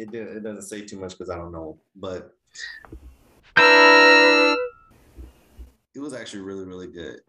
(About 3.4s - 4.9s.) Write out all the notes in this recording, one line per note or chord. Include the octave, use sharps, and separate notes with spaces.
D4 E4 B4 A#5 E6 F6 G6